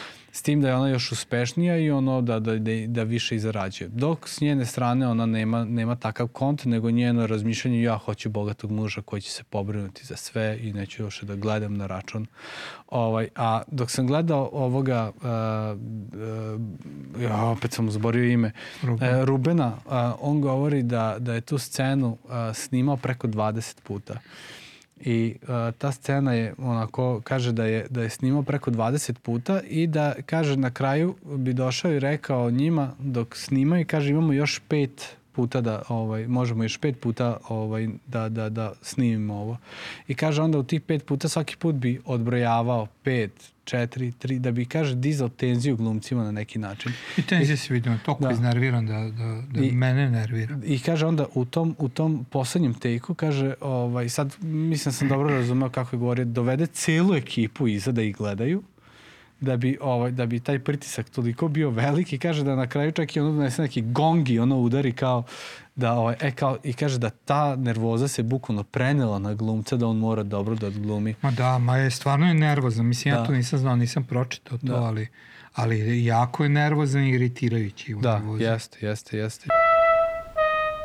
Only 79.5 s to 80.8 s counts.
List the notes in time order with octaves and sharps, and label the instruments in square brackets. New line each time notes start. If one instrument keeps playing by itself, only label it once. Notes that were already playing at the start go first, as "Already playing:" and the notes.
Already playing: [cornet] E5
D#5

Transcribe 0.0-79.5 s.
S tim da je ona još uspešnija i ono da, da, da, da više i zarađuje. Dok s njene strane ona nema, nema takav kont, nego njeno razmišljanje ja hoću bogatog muža koji će se pobrinuti za sve i neću još da gledam na račun. Ovaj, a dok sam gledao ovoga, uh, uh, ja opet sam zborio ime, Ruben. uh, Rubena, uh, on govori da, da je tu scenu uh, snimao preko 20 puta. I uh, ta scena je onako, kaže da je, da je snimao preko 20 puta i da kaže na kraju bi došao i rekao njima dok snimaju, kaže imamo još pet puta da ovaj možemo još pet puta ovaj da da da snimimo ovo. I kaže onda u tih pet puta svaki put bi odbrojavao pet, 4, 3, da bi, kaže, dizao tenziju glumcima na neki način. I tenzija se vidio, toliko da. iznerviran da, da, da I, mene nervira. I kaže onda u tom, u tom poslednjem tejku, kaže, ovaj, sad mislim sam dobro razumeo kako je govorio, dovede celu ekipu iza da ih gledaju, da bi, ovaj, da bi taj pritisak toliko bio veliki, kaže da na kraju čak i ono donese neki gongi, ono udari kao da, ovaj, e, kao, i kaže da ta nervoza se bukvalno prenela na glumca da on mora dobro da odglumi. Ma da, ma je stvarno je nervozan, mislim da. ja to nisam znao, nisam pročitao to, da. ali ali jako je nervozan i iritirajući u da, nervozi. jeste, jeste, jeste.